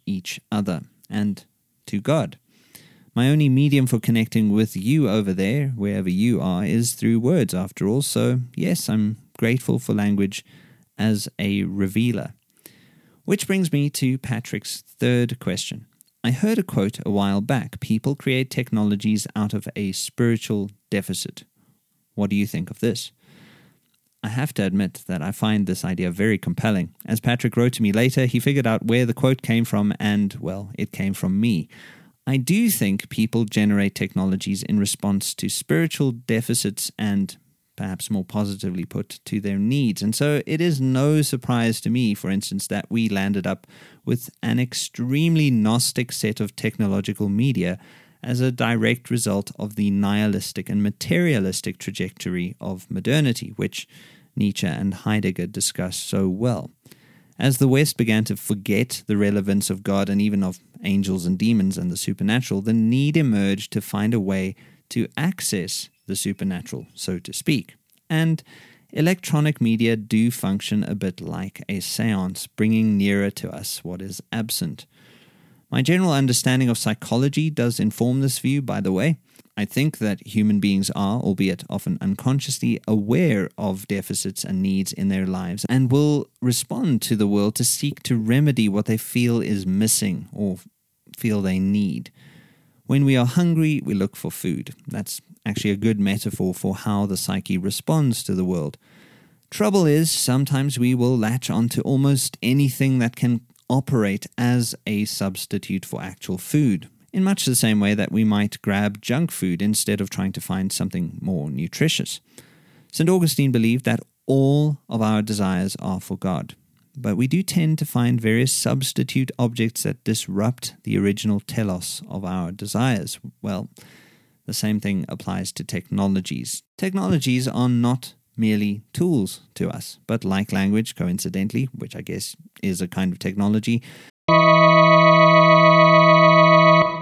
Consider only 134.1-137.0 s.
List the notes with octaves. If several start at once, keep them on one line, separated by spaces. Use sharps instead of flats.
E3 D#5 B5 C#6